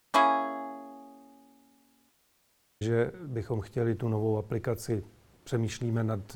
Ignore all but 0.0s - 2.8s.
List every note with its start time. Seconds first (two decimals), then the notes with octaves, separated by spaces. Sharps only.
0.14 A#3 C#4 E4 G#4